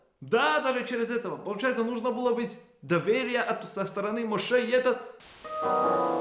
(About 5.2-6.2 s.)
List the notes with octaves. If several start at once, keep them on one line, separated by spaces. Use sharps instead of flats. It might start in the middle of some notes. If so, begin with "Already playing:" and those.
D#5
D#3 F#3 G3 B3
D3 E3 F3 C#4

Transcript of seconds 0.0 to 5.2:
Да, даже через этого. Получается, нужно было быть доверие от, со стороны Моше и это